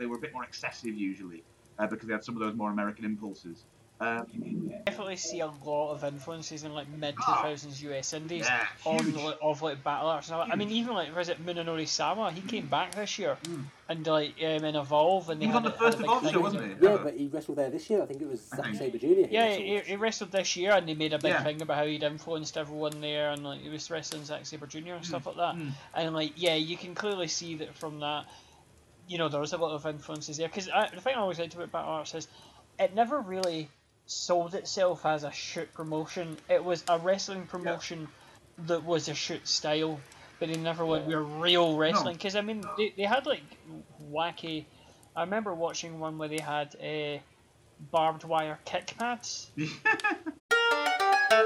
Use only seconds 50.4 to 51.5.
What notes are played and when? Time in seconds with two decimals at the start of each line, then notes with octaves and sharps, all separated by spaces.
50.51 A#4
50.71 D4
50.86 F#5
51.00 G4
51.12 G#5
51.31 A3